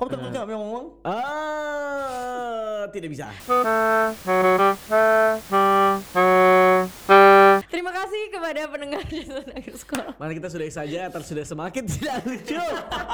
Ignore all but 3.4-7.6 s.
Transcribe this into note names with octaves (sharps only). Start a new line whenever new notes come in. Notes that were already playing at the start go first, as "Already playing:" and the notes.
B3
A3
F#3
F#3
G3
A3
G3
F#3
G3